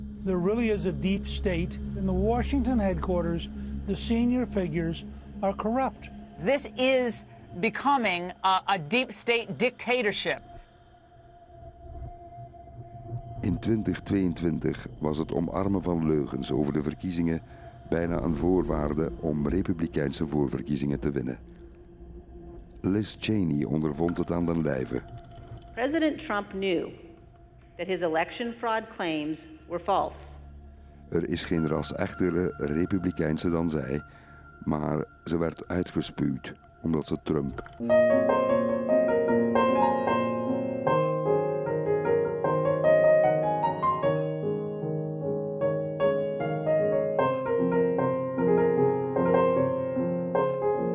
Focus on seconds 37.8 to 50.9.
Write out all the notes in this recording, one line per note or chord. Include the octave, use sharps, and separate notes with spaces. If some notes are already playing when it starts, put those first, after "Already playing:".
Already playing: A#2
D#5
F#3 C4 C#5
C5
A#2 C#5
C#5
F#3 C4 D#5
A#4
A#2 A#4
C5
F#3 C4
G#5
A#5
A#2 C5
F#3 C4
D#3 C5
F#3 C#4 G#4
D#3 A#4
G#4
F#3 C#4 A#4
A#4
D#3 C5
C#5
F#3 C#4 D#5
D#5
D#3 F#5
G#5
F#3 C#4 A#5
C6
D#3 C#5
G#3 C#4
D#3
G#3 C#4
D#3 C#5
G#3 C#4 C#5
D#3 F5
D#5
G#3 C#4
C#5
C3 C5
A#4
F3 C4
A#4
C3 C5
F3 C4 A#4
G#4
A#4
C3 G#4
F3 C4 C5
A#4
C5
C3 C#5
F3 C4
C#3 C5
G#4
F3 A#3 C#4